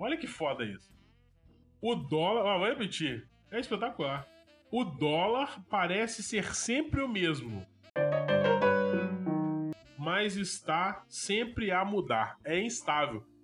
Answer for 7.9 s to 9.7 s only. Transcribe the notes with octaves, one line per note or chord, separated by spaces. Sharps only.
D3 C5 D5
C#5 D#5
G2 C5 D5
C#5
A#4 C5
G2 B4 C#5
F#3
D#3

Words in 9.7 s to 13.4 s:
mas está sempre a mudar. É instável.